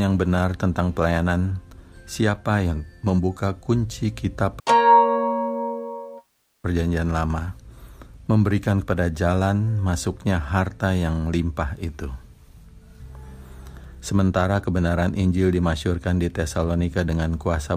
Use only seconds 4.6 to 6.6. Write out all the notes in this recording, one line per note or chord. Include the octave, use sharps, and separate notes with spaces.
A#3 C#5 A#5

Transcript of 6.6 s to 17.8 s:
perjanjian lama, memberikan kepada jalan masuknya harta yang limpah itu. Sementara kebenaran Injil dimasyurkan di Tesalonika dengan kuasa